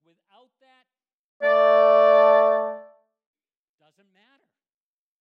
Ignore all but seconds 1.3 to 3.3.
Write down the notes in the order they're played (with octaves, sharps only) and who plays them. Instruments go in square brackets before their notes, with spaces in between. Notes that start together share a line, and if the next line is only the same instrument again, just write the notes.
[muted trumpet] A3 [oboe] D5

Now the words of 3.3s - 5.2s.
doesn't matter.